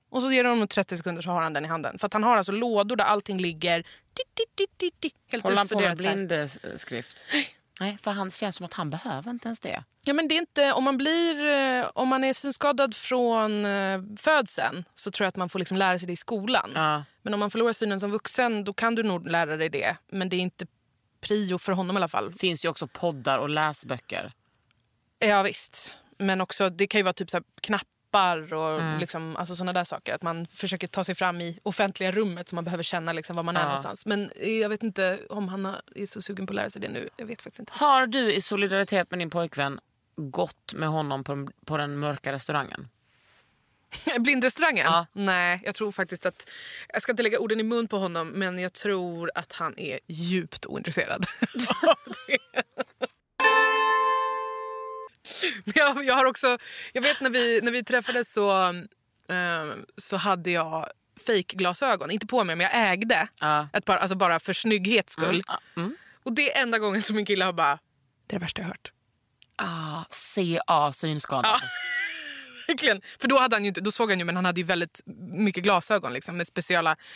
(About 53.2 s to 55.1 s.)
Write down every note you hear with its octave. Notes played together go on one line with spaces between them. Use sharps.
A4 C5